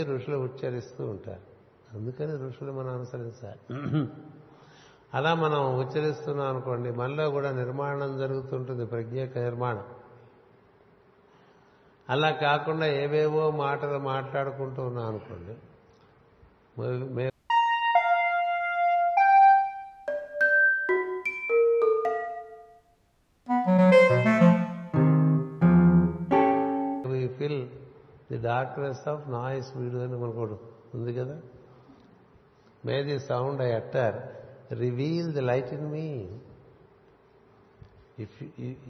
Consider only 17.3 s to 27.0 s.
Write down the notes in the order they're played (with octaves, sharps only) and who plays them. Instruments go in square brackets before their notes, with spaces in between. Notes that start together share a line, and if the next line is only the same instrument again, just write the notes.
[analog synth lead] A#5
F5
G5
[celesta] D5
G6
F#4
D7
A#4
A4
F5
[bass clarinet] B3
F#3
F#3
C5
B2
A3
F3
[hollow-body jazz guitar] C3 D#3
E2 F3
C#4 G4 A4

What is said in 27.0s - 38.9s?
we fill the darkness of noise వీడు అని మనకోడు ఉంది కదా? May the sound I utter reveal the light in me. If you,